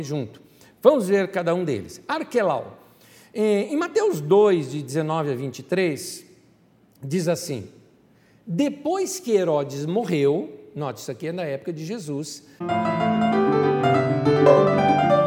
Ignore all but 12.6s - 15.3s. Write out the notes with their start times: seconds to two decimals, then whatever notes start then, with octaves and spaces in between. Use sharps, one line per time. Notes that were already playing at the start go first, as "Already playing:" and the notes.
Already playing: F3
12.69 A2 F5
12.85 E3 E5
13.00 A3 F5
13.11 F5
13.16 A3
13.21 F5
13.31 B3 G4
13.47 D3
13.52 A4
13.63 B3 G4
13.79 C3 F5
13.94 D3 E5
14.10 D3
14.25 D3 A4
14.36 G4
14.41 D3 C5
14.57 G3 D5
14.67 E5
14.73 B3
14.78 G5
14.88 D3 G5
14.98 F5
15.03 F3
15.10 D5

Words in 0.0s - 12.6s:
junto. Vamos ver cada um deles. Arquelau. Eh, em Mateus 2, de 19 a 23, diz assim: Depois que Herodes morreu, note, isso aqui é na época de Jesus,